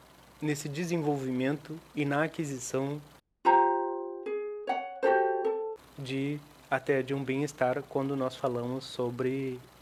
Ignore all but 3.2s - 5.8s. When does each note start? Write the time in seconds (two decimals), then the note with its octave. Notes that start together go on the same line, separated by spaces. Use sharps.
3.45 F4 G4 C5 A#5
4.26 G#4
4.67 C#5 F#5
5.03 F#4 G4 A4 C5
5.45 A4 A5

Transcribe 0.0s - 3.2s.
nesse desenvolvimento e na aquisição